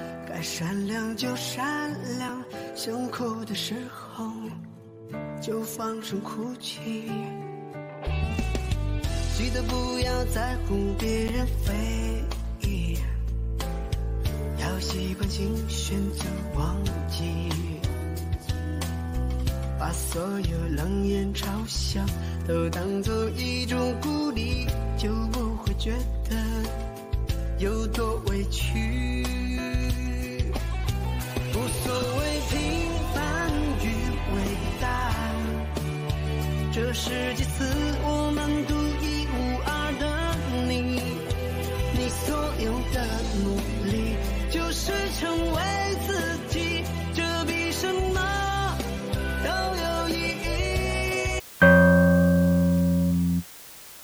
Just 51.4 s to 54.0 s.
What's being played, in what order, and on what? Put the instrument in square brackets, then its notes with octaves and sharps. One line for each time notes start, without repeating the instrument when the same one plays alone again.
[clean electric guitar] F2 [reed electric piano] C#5 G6